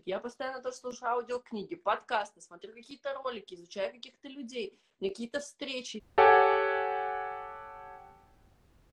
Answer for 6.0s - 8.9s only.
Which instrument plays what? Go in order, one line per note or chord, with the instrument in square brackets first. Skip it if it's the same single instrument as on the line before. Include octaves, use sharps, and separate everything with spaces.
[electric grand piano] G4 A4 C#5 F#5 G#5